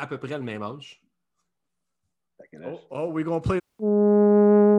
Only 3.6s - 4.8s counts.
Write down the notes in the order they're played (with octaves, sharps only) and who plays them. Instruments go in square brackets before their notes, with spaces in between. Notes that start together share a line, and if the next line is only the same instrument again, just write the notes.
[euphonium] G#3